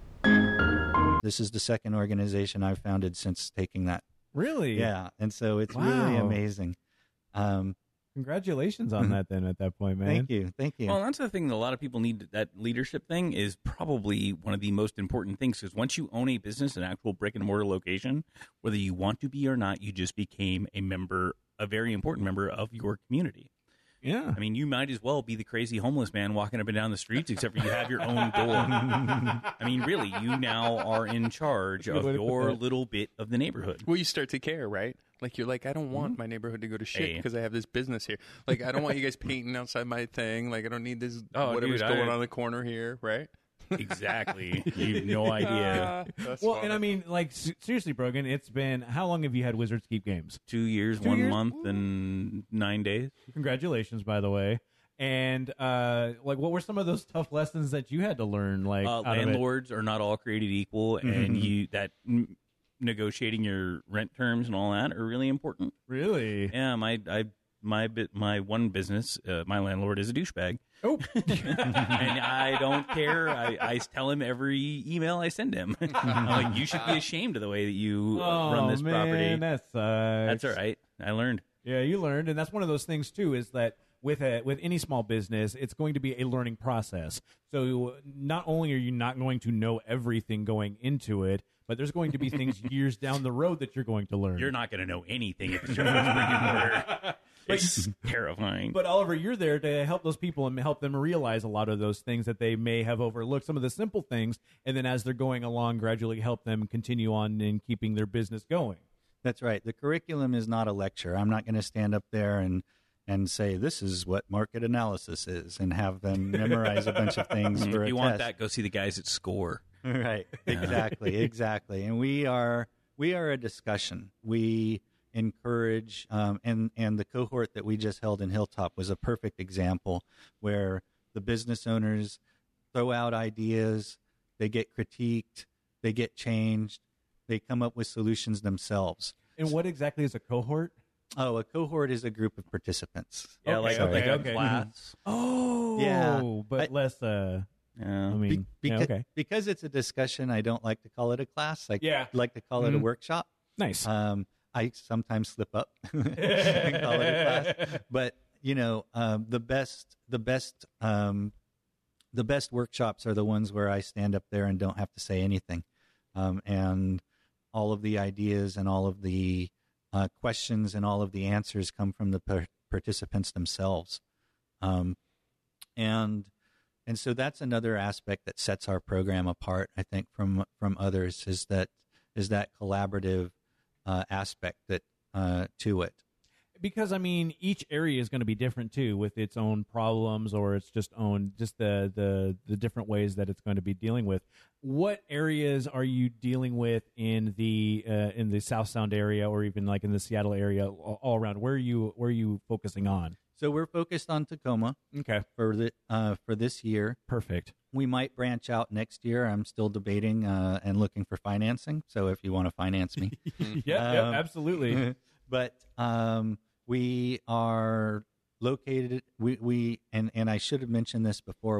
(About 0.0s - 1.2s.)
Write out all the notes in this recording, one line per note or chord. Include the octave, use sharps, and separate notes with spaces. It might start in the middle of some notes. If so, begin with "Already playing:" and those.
G#2 G#3 C4 G#6
D#2 D#3 A#3 F6
F1 D#3 A#3 C6